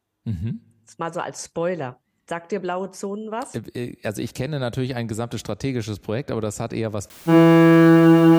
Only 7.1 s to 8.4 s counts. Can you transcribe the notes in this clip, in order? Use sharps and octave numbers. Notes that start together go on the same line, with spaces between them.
E3